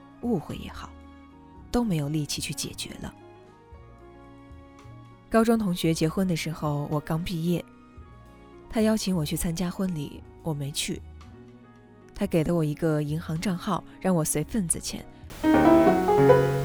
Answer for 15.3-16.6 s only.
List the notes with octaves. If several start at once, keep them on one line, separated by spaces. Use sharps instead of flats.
D#4
D#2
E4
F#3 F#4
G#4
C#3
B4